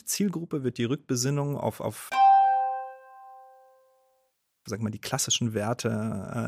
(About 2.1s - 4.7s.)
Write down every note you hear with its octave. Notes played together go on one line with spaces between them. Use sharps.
C5 G5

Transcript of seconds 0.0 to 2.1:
Zielgruppe wird die Rückbesinnung auf, auf